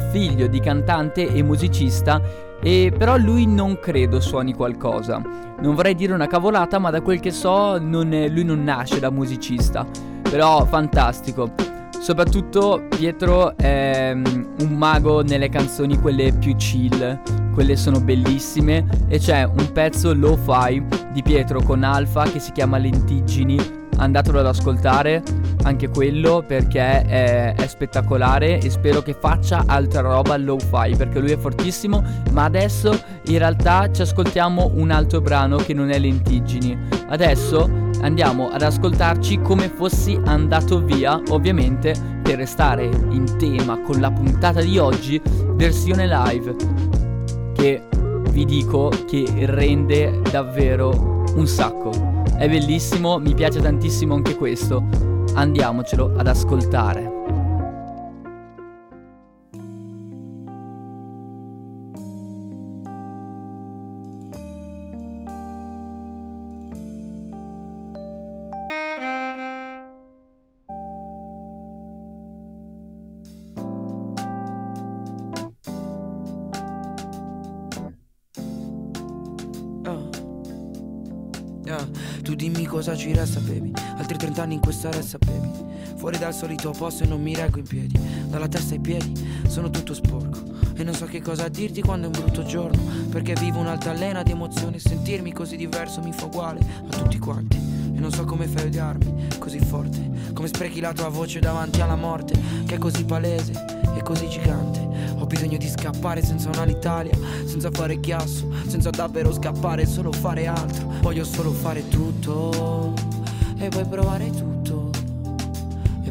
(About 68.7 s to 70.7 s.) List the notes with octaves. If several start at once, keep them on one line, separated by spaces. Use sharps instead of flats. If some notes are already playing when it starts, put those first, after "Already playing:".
Already playing: D#4
C4
C4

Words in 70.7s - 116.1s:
Tu dimmi cosa ci resta, baby. Altri 30 anni in questa ressa, baby. Fuori dal solito posto e non mi reggo in piedi. Dalla testa ai piedi sono tutto sporco. E non so che cosa dirti quando è un brutto giorno. Perché vivo un'altalena di emozioni. Sentirmi così diverso mi fa uguale a tutti quanti. E non so come fai a odiarmi così forte. Come sprechi la tua voce davanti alla morte. Che è così palese e così gigante. Ho bisogno di scappare senza un'Alitalia, senza fare chiasso, senza davvero scappare, solo fare altro. Voglio solo fare tutto e poi provare tutto e